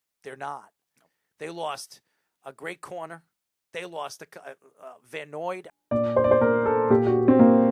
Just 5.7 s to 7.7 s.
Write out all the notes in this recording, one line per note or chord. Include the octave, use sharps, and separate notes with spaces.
A#2 D5
C5
D5
C5
A#2 A#4
A4
A#2 G4
F#4
C4
A#2 A#3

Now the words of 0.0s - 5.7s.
They're not. They lost a great corner They lost a, uh, uh, Van Noyd.